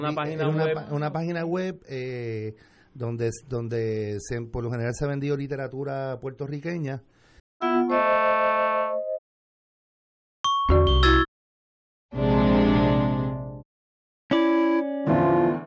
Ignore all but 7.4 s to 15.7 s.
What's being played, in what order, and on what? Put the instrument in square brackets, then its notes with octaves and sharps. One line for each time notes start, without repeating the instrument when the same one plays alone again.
[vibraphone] B3 F4 F#5 [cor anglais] E4
[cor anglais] A3 [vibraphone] C5 D#5
[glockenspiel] C#6
[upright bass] E2 D3 [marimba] C#4 F#4 D5
[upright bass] C2 [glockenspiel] G7
[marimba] E4 F#4 [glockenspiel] E6 G#6 A6
[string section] A#1 C3 G#3 D4
[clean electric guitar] C#4 D5 [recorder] E4
[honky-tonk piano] E2 A2 D3 [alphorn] F3 [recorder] F4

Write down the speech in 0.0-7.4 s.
una di- página es una, web. pa- una página web eh, donde donde se, por lo general se ha vendido literatura puertorriqueña